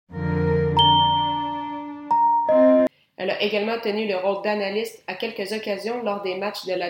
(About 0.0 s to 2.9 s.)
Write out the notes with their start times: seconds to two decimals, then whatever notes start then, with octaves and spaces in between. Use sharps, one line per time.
0.11 F2 D3 A#4
0.77 D4 A#5 G7
2.11 A#5
2.49 C4 F4 D#5